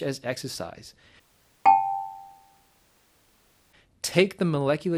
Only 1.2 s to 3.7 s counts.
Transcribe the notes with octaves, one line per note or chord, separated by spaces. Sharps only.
G5 A5